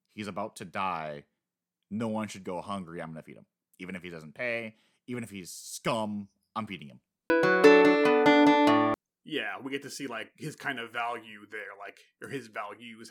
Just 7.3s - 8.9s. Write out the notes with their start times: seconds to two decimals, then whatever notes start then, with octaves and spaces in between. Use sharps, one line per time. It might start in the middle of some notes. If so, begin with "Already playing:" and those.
Already playing: E4 B4
7.43 F#3
7.64 D4 A4
7.85 D4
8.05 B3
8.26 D4
8.46 D4
8.67 A2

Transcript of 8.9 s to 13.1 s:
Yeah, we get to see like his kind of value there, like or his values,